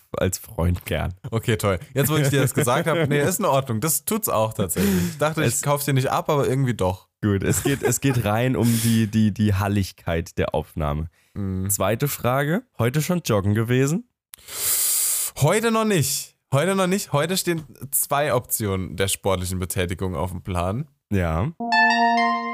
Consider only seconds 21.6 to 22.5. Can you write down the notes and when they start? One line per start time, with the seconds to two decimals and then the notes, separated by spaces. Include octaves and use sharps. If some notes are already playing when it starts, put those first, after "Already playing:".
Already playing: A#3
21.72 A5
21.90 A#5
22.17 C6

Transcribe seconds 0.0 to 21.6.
als Freund gern. Okay, toll. Jetzt, wo ich dir das gesagt habe, nee, ist in Ordnung. Das tut's auch tatsächlich. Ich dachte, ich Es- kauf's dir nicht ab, aber irgendwie doch. Gut, es geht, es geht rein um die, die, die Halligkeit der Aufnahme. Mhm. Zweite Frage. Heute schon joggen gewesen? Heute noch nicht. Heute noch nicht. Heute stehen zwei Optionen der sportlichen Betätigung auf dem Plan. Ja.